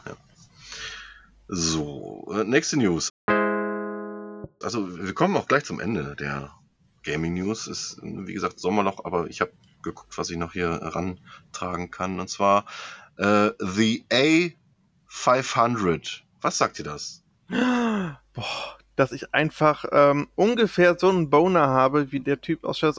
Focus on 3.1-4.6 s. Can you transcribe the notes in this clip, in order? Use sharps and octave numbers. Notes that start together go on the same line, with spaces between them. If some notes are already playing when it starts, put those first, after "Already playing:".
G#3 E4 C5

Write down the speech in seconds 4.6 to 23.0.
Also wir kommen auch gleich zum Ende der Gaming News. Ist, wie gesagt, Sommerloch, aber ich habe geguckt, was ich noch hier rantragen kann. Und zwar äh, The A500. Was sagt ihr das? Boah, dass ich einfach ähm, ungefähr so einen Boner habe wie der Typ aus Shadows